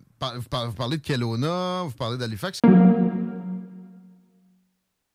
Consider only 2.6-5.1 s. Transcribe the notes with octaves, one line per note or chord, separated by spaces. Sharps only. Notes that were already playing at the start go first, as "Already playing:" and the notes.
F#3 A#3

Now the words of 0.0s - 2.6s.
par- vous, par- vous parlez de Kelowna, vous parlez d'Halifax.